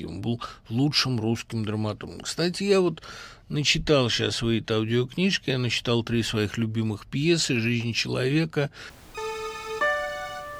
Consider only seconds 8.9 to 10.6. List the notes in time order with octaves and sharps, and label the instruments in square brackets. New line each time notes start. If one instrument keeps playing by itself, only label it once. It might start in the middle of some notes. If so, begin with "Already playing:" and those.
[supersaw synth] A4 D#6
[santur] D5 [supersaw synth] F#5